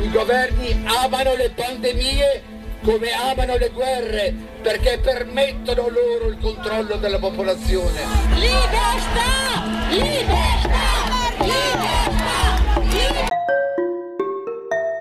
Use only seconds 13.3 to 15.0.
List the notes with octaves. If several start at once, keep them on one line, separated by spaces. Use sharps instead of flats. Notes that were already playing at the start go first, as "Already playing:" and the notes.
F5
C#5
F4
G4
A#4
E5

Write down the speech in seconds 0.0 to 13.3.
I governi amano le pandemie come amano le guerre perché permettono loro il controllo della popolazione. Libertà! Libertà! Libertà!